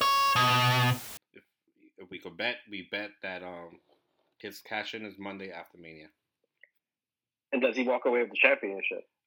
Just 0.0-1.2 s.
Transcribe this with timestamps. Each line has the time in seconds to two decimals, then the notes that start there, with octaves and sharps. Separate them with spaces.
0.01 C#5
0.36 B2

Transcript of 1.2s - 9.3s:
if if we could bet, we bet that um his cash in is Monday after Mania. And does he walk away with the championship?